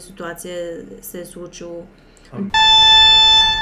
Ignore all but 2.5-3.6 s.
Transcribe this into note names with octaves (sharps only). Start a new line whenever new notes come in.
A5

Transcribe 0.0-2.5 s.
и ситуация се е случило. Ами-